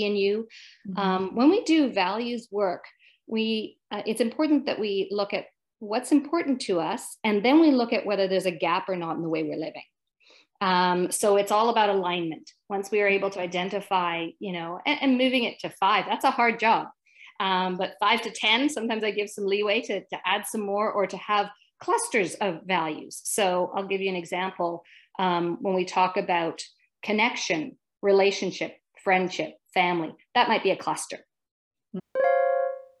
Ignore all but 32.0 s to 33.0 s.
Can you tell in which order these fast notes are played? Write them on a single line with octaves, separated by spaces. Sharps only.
C5 C#5 F5